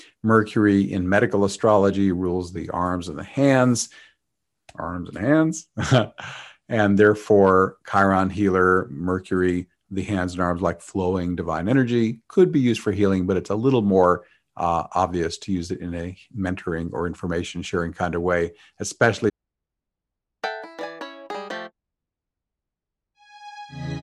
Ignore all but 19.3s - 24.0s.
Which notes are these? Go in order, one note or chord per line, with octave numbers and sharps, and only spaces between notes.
A4 E5 F#5 G5
E4
E3 D5 G#5
C#4 E4 C#5
G3 G#3 G#4
F3 A3 G4
G#5
E2 C#3 D#5 G#5 B6